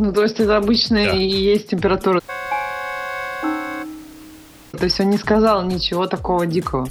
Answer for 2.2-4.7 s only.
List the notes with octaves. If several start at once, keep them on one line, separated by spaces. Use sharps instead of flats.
C5 C#5 F#5
G#5
C#4 D#4 E6